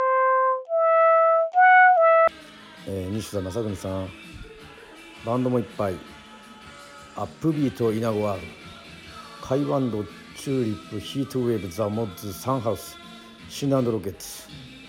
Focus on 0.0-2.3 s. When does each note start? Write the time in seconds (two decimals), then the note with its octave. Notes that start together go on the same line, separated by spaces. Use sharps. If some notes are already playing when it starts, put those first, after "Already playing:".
Already playing: C5
0.69 E5
1.55 F#5
1.97 E5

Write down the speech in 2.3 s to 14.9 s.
えー、西田昌史さん。バンドもいっぱい。アップビートナンバーガール海援隊チューリップヒートウェーブザ・モッズサンハウス。シンランドロケッツ。